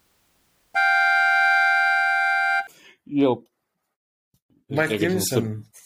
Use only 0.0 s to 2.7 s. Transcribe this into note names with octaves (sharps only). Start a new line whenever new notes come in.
F5 G5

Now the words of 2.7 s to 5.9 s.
E ele. Mike As